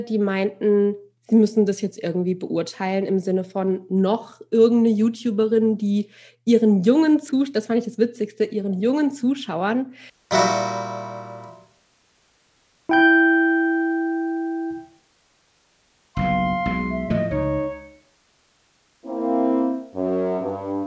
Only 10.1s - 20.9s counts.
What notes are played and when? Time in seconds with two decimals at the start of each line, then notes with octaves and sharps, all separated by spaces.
10.31 A#2 G3 E4 F#4
12.89 E4 G5 G6
16.17 F#1 B1 G2 F5 C6
16.66 B1 G#3
16.91 E5
17.10 A2 F3 A3 D#5
17.31 C#2 D#4 C#5
19.05 A#3 C4 E4
19.94 F#2
20.40 G2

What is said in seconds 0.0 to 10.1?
die meinten, Sie müssen das jetzt irgendwie beurteilen im Sinne von noch irgendeine YouTuberin, die ihren jungen Zuschauern, das fand ich das Witzigste, ihren jungen Zuschauern